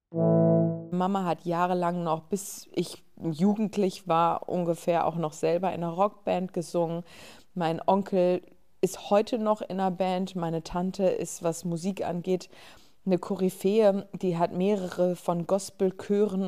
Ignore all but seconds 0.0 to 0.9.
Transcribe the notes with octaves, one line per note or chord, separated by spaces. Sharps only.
A2 E3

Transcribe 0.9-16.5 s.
Mama hat jahrelang noch, bis ich jugendlich war, ungefähr auch noch selber in einer Rockband gesungen. Mein Onkel ist heute noch in einer Band. Meine Tante ist, was Musik angeht, eine Koryphäe, die hat mehrere von Gospelchören